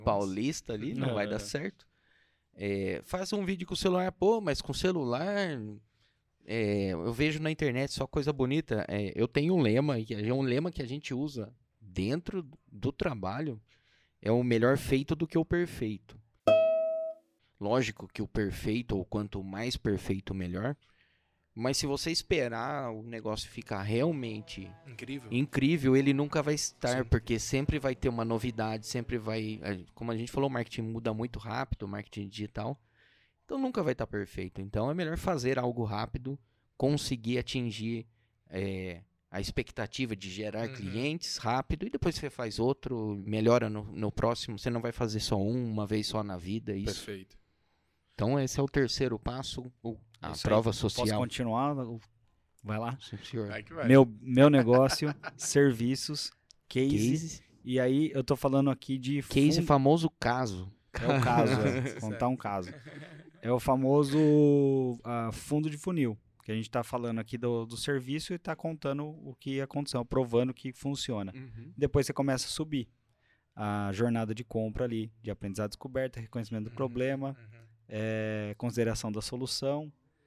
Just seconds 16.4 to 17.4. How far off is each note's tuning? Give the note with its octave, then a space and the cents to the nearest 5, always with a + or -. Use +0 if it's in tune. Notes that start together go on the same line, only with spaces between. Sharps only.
E5 -35